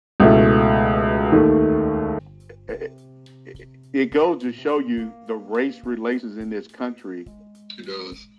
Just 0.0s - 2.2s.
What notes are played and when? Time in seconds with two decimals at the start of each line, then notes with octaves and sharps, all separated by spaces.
0.20 C#2 B2 A3 E4
1.32 D#2 D#3 A3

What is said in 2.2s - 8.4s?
It, it goes to show you the race relations in this country. It does.